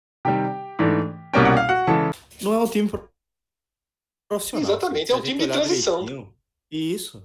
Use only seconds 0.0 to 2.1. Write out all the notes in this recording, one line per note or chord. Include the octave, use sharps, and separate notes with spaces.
C3 D#3 G3 G4 G5
G#2 E3 A3 D4
C2 B2 G3 A#3 C#4 G5
F#5
F5
F#4 F#5
C#3 E3 G#3 A4 A5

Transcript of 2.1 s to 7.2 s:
Não é um time profissional. Exatamente, é um time de transição. Isso.